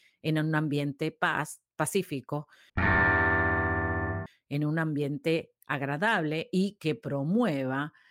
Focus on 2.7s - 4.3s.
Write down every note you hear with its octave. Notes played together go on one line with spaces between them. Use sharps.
E2 G2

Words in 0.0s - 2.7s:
en un ambiente paz, pacífico,